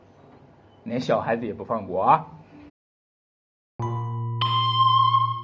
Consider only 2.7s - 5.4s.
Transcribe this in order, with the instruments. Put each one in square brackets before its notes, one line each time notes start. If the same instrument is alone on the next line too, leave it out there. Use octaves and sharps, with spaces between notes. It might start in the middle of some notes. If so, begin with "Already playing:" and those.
[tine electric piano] A#2 B5
[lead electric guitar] C6